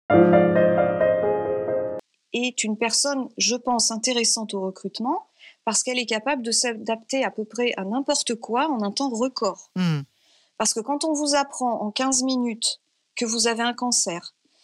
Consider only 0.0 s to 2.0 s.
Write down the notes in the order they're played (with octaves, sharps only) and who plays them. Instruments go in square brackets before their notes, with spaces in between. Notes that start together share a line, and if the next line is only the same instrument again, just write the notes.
[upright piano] G#2 F3 D5 F5
D5 F5
C5 D#5
D5 F5
C5 D#5
G#4 C5
G#4 C5
C5 D#5